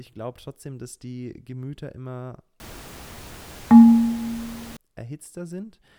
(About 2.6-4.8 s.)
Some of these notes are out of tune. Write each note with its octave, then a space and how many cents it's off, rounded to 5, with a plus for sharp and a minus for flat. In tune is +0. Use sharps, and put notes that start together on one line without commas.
A#3 -15